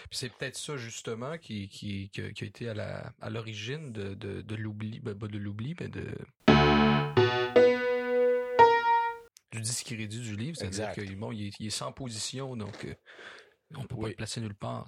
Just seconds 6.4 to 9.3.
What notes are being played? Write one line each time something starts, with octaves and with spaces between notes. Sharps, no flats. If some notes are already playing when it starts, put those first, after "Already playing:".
D2
B2
B3
A#4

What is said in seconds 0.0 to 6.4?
C'est peut-être ça justement qui qui, qui, a été à la à l'origine de de, de l'oubli, ben, pas de l'oubli, mais de